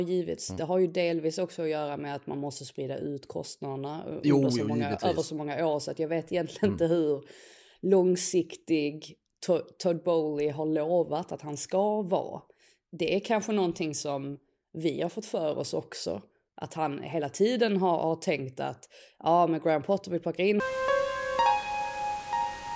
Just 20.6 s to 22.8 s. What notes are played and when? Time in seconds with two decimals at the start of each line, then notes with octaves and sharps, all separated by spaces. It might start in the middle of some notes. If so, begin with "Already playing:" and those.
Already playing: C5
20.88 C#5
21.39 A#5
21.46 G#5
22.33 A#5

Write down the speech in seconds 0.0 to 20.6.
givits. Mm. Det har ju delvis också att göra med att man måste sprida ut kostnaderna jo, under så jo, många, över så många år. Så att jag vet egentligen mm. inte hur långsiktig Todd Bowley har lovat att han ska vara. Det är kanske någonting som vi har fått för oss också. Att han hela tiden har, har tänkt att ja, men Graham Potter vill plocka in